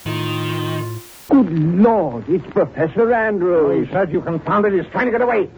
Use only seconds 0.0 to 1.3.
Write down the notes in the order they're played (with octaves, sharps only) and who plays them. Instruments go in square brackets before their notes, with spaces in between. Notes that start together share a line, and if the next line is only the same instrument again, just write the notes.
[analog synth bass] A2 [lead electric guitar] D#3 [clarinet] F4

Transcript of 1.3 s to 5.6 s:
Good Lord, it's Professor Andrews. Oh, he says you confounded. He's trying to get away.